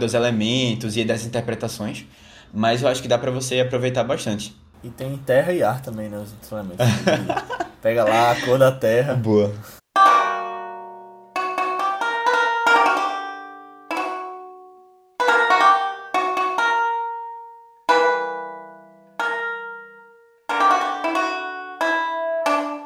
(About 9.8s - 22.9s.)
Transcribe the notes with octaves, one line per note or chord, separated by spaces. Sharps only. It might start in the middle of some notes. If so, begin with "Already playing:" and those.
G4
B2 G3 A#3 F#4
F#4
F#4
G4
A#4
B4
A#4
D3 A#3 A#4
G4
F#4
G4
E4
F#4
B4
B2 A#3 A#4
F#4
G4
F#4
F#4
A#4
E3 G3 A#3 B4
A#4
D3 A#3 A#4
G4
F#4
G4
E4
F#4
E4
D4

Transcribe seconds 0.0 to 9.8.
aos elementos e das interpretações, mas eu acho que dá pra você aproveitar bastante. E tem terra e ar também, né? Os elementos. Pega lá a cor da terra. Boa.